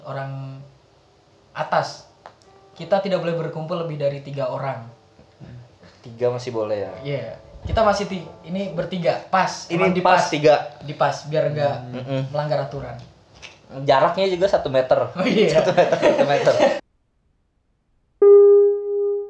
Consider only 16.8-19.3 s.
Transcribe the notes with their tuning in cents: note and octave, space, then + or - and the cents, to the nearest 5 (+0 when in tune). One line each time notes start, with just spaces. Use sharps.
G#4 -40